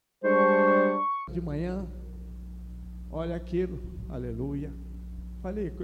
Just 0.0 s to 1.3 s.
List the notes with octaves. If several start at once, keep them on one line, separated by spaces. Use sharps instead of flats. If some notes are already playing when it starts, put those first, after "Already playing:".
G3 G#3 D4 C5 C#6